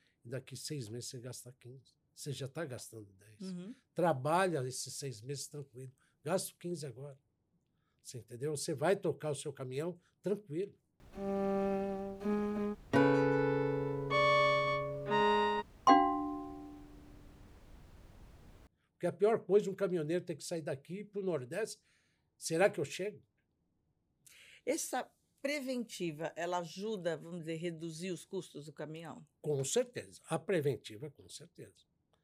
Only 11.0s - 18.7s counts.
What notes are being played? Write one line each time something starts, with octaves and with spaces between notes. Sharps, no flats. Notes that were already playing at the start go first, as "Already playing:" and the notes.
G3
G#3
C#3 A4 B4
D5 C#6
G#3 A#5
D4 F#4 F5 G5 C6